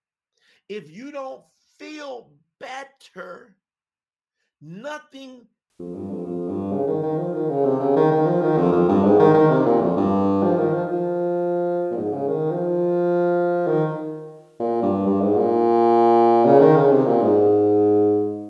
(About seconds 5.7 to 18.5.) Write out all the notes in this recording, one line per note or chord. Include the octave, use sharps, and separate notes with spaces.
F2
G2
F2
F2
G2
C#3
D#3
D#3
F3
D#3
C#3
C3
C#3
D#3
D#3
F3
D#3
F2
F2
G2
G#2
D#3
D#3
C3
A#2
F2
G2
F3
D#3
F3
F3
A#2
G#2
C#3
D#3
F3
D#3
A#2
G2
G2
G#2
A#2
C#3
D#3
C#3
C3
A#2
G#2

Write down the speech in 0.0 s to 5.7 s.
If you don't feel better, nothing